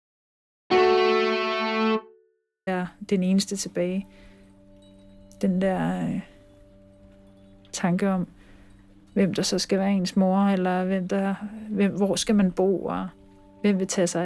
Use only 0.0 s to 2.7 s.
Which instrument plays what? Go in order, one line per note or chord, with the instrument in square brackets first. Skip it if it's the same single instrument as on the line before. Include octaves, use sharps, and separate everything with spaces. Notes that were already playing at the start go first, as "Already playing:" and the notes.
[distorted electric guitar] A3 [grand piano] F#4 A4